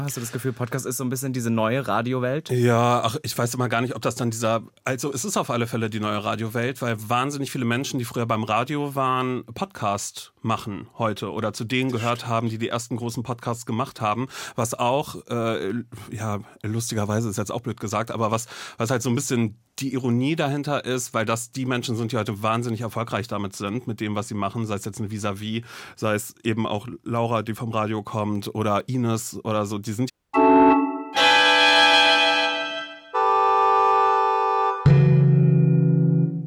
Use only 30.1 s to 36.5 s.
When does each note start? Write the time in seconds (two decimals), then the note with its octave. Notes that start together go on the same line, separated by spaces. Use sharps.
30.35 C#4 D4 F#4 A4 E5 A5
31.16 D4 B4 E5 G#5 G6
33.14 G4 A4 B4
34.86 C#3 E3 F#3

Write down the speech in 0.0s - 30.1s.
Hast du das Gefühl, Podcast ist so ein bisschen diese neue Radiowelt? Ja, ach, ich weiß immer gar nicht, ob das dann dieser, also es ist auf alle Fälle die neue Radiowelt, weil wahnsinnig viele Menschen, die früher beim Radio waren, Podcast machen heute oder zu denen gehört haben, die die ersten großen Podcasts gemacht haben, was auch, äh, ja, lustigerweise ist jetzt auch blöd gesagt, aber was, was halt so ein bisschen die Ironie dahinter ist, weil das die Menschen sind, die heute wahnsinnig erfolgreich damit sind, mit dem, was sie machen, sei es jetzt eine Vis-a-vis, sei es eben auch Laura, die vom Radio kommt, oder Ines oder so, die sind